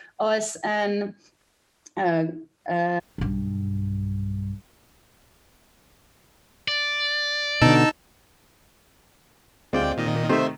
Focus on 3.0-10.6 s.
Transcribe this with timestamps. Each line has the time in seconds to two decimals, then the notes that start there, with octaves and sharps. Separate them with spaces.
3.18 B1 G2
6.68 D5
7.62 B2 D3 D#4 A5 E6
9.73 D2 G#3 C4 F4 D5 G5
9.97 A#2 D#3 D#5
10.29 C3 D#3 A3 C5 E5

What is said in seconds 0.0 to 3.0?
OSN, eh,